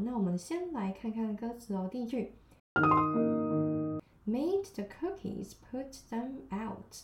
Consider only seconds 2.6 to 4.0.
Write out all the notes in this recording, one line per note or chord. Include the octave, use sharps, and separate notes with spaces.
D#3 F6
D#6
C6
D#6
A#3 D#4
D#3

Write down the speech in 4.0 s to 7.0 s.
，Made the cookies, put them out。